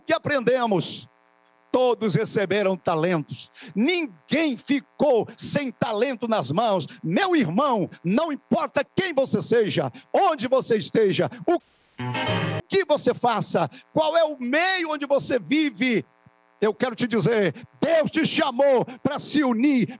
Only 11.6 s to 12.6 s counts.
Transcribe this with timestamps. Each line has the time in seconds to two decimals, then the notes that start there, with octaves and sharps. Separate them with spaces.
11.99 B2
12.14 C4 D#4 A4
12.27 A2 F3 F#3 G4 D#5
12.41 D#3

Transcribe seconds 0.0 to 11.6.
que aprendemos? todos receberam talentos, ninguém ficou sem talento nas mãos. Meu irmão, não importa quem você seja, onde você esteja, o